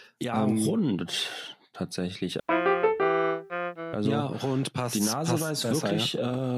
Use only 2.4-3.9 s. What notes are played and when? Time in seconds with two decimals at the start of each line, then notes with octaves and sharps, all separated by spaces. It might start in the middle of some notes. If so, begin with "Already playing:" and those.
2.49 F3 E4
2.66 G4
2.83 A4
3.00 E3 G4
3.51 F3
3.77 E3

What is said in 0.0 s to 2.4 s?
ja, Ähm, rund tatsächlich.